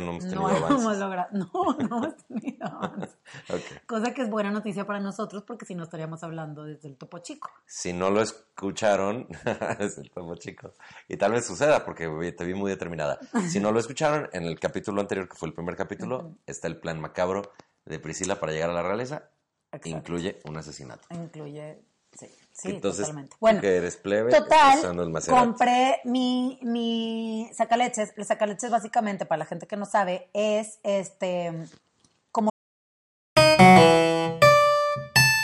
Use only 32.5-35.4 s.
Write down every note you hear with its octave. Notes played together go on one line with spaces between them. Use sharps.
D#4
F#3
E3
D5
A5